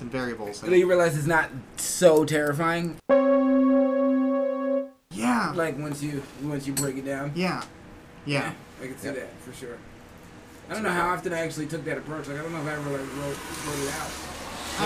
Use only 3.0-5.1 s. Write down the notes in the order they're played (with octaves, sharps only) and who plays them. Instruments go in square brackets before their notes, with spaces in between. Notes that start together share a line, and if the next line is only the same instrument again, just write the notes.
[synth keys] C4 C#5